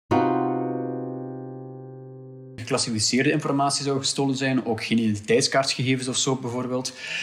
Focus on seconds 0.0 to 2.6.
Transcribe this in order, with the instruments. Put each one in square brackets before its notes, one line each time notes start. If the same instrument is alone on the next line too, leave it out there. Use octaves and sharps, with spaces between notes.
[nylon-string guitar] C3 B3 D#4 F4 F#4